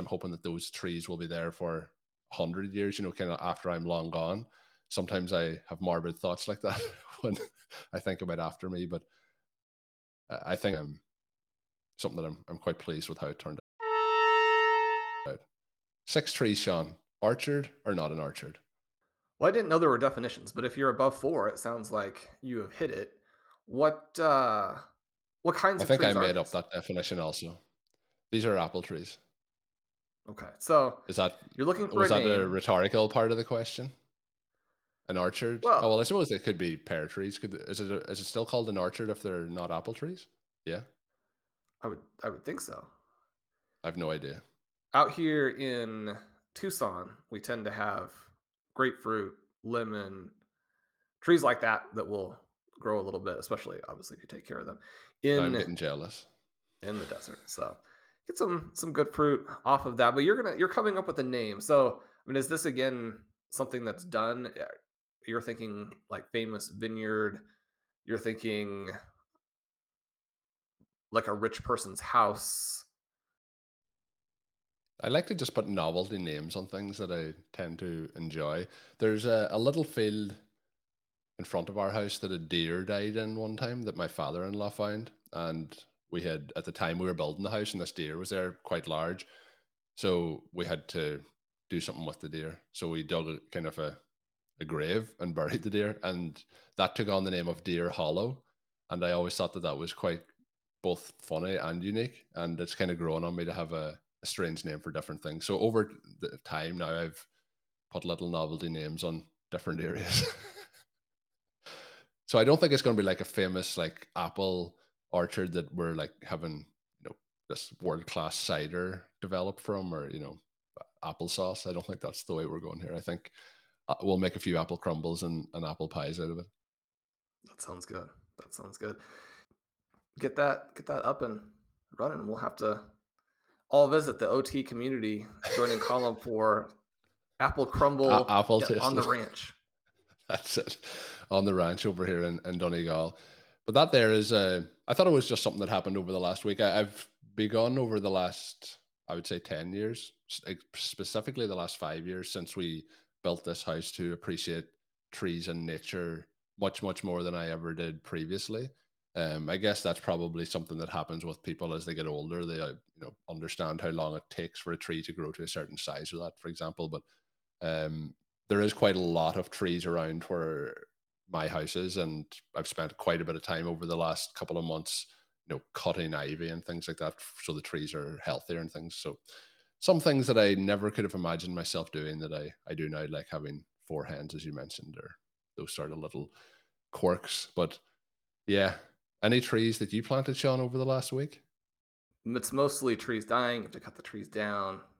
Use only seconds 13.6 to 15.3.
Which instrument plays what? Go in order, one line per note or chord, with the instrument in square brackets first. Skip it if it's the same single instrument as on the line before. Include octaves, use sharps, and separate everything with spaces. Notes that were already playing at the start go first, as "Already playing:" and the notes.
[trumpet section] A4 A#5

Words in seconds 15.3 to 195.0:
out. Six trees, Shawn. Orchard or not an orchard? Well, I didn't know there were definitions, but if you're above four, it sounds like you have hit it. What uh what kinds of I think I made up that definition also. These are apple trees. Okay, so is that you're looking for was a that name. a rhetorical part of the question? An orchard? Well, oh well, I suppose it could be pear trees. Could is it a, is it still called an orchard if they're not apple trees? Yeah. I would I would think so. I have no idea. Out here in Tucson, we tend to have grapefruit, lemon, trees like that that will grow a little bit, especially obviously if you take care of them. In I'm getting jealous. In the desert. So get some some good fruit off of that. But you're gonna you're coming up with a name. So I mean, is this again something that's done? You're thinking like famous vineyard. You're thinking like a rich person's house. I like to just put novelty names on things that I tend to enjoy. There's a, a little field in front of our house that a deer died in one time that my father-in-law found, and we had at the time we were building the house, and this deer was there, quite large. So we had to do something with the deer. So we dug a, kind of a, a grave and buried the deer, and that took on the name of Deer Hollow. And I always thought that that was quite both funny and unique, and it's kind of grown on me to have a, a strange name for different things. So over the time now, I've put little novelty names on different areas. so I don't think it's going to be like a famous like apple orchard that we're like having you know this world class cider developed from, or you know applesauce. I don't think that's the way we're going here. I think uh, we'll make a few apple crumbles and, and apple pies out of it. That sounds good. That sounds good. Get that get that up and running. We'll have to all visit the OT community joining Colm for apple crumble uh, apple on the ranch. That's it on the ranch over here in, in Donegal. But that there is, uh, I thought it was just something that happened over the last week. I, I've begun over the last, I would say, 10 years, specifically the last five years since we built this house to appreciate trees and nature much, much more than I ever did previously. Um, I guess that's probably something that happens with people as they get older. They, uh, you know, understand how long it takes for a tree to grow to a certain size, or that, for example. But um, there is quite a lot of trees around where my house is, and I've spent quite a bit of time over the last couple of months, you know, cutting ivy and things like that, so the trees are healthier and things. So some things that I never could have imagined myself doing that I I do now, like having four hands, as you mentioned, or those sort of little quirks. But yeah, any trees that you planted, Shawn, over the last week? It's mostly trees dying. If you cut the trees down,